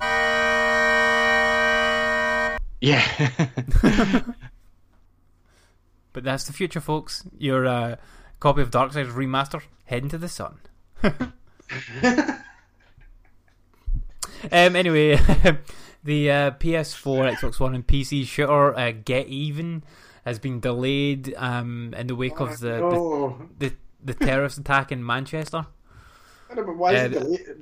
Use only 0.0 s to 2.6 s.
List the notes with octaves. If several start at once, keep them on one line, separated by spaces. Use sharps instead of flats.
A#3 D#5 G5 B5 C#6 F#6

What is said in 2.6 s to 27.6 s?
Yeah. But that's the future, folks. Your uh, copy of Darksiders Remaster heading to the sun. um. Anyway, the uh, PS4, Xbox One, and PC shooter uh, Get Even has been delayed um, in the wake of the, Oh, the, the the terrorist attack in Manchester. I don't know, but why is Uh, it delayed?